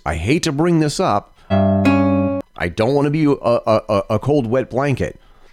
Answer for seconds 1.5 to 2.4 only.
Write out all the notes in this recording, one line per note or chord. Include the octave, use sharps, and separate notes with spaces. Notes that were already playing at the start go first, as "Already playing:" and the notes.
Already playing: G2 E5
C#4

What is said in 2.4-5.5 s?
I don't want to be a, a, a- cold wet blanket.